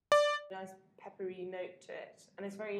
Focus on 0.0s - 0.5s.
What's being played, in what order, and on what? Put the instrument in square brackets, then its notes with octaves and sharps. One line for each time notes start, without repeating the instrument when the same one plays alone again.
[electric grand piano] D5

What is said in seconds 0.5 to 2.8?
nice peppery note to it, and it's very